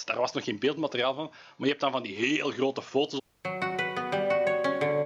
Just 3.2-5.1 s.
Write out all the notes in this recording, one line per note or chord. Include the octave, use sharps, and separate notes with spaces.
F#3
F#4
B4
B3
G3
F#4
C#5
C#4
D3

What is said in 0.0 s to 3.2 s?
daar was nog geen beeldmateriaal van, maar je hebt dan van die heel grote foto's